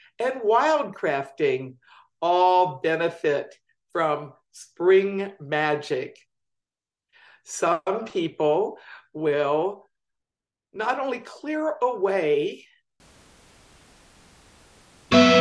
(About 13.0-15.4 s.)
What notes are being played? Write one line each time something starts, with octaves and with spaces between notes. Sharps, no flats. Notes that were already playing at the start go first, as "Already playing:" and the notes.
F#3 B3 E5